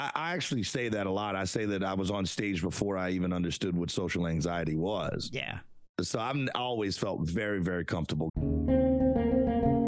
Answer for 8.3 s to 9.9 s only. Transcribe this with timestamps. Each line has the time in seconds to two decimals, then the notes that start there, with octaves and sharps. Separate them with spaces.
8.36 D#2 C#3
8.68 C4
9.00 C4
9.16 A#3
9.31 C4
9.47 A#3
9.63 C#3 A#3